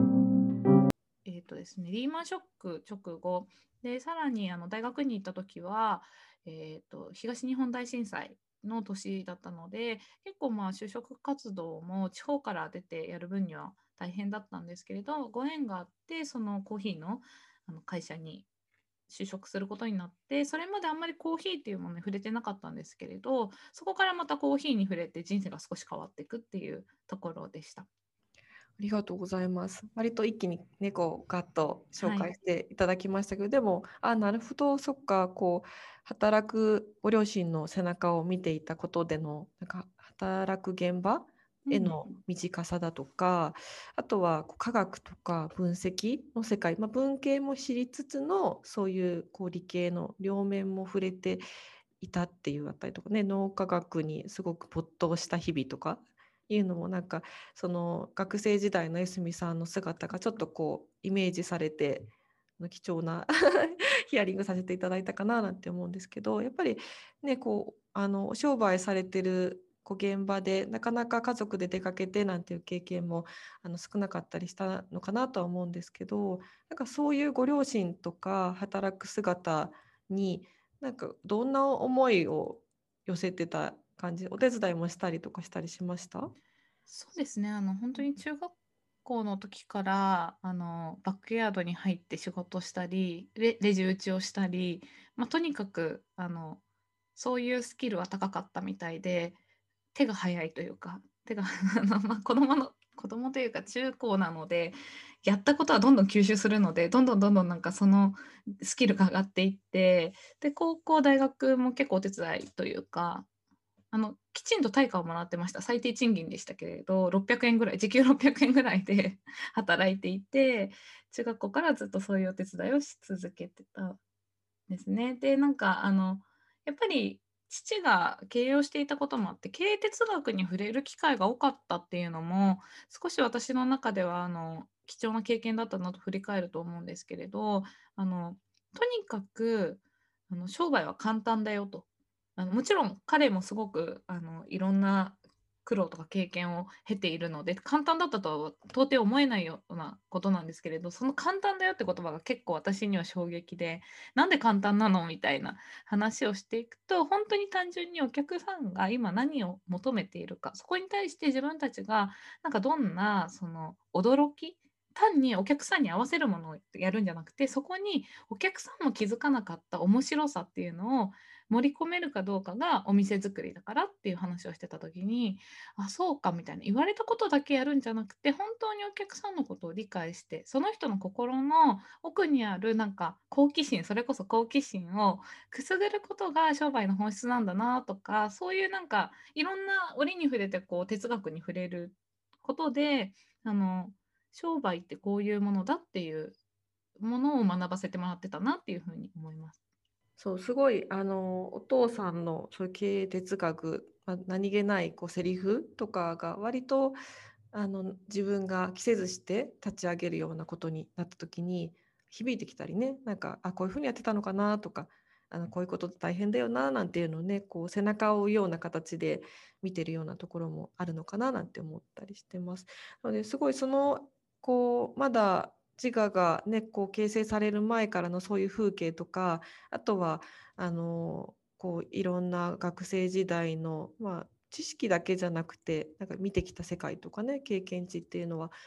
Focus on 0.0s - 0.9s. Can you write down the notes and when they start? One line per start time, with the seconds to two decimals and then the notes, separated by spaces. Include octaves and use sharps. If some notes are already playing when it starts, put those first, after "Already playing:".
Already playing: A#2 G3 C4
0.65 C#3 G3 C4 G4